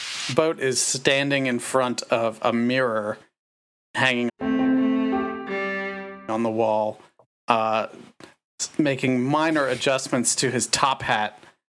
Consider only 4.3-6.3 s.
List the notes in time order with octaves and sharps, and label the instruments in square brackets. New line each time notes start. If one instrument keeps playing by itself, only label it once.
[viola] A3 [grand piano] C4
[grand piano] C4
[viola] A3
[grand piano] G4
[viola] G3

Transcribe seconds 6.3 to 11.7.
on the wall, uh, s- making minor adjustments to his top hat